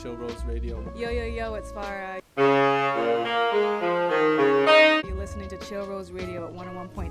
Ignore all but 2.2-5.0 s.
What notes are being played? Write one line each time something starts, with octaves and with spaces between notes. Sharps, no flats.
C#3
A#2
A#3
G#3
F3
D#3
C#3
D#4